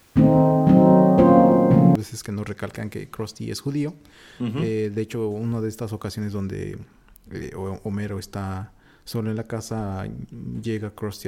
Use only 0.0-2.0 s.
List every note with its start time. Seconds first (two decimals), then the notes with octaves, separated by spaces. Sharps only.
0.16 D#3 A3 C4 D#4
0.67 F#3 A3 C4 D#4
1.18 A#3 C#4 F4 C5
1.70 C#3 F3 A3